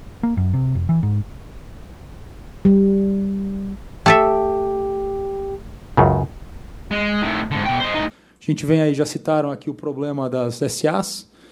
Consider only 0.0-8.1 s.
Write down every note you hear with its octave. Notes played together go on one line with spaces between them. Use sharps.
A#3
F#2
C3
F1
E3
G#2
G3
A3 G4 A4 E5
C#2 F#2 C#3
G#3
A2 D#3
G#2 D3
B2 G5
C5 D#5
A2 D#4